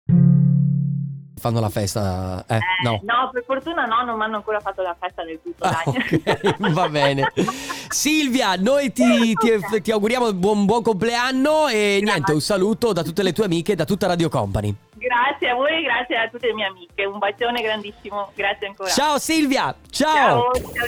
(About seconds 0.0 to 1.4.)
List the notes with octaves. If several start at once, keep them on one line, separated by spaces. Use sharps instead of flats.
C#3 F3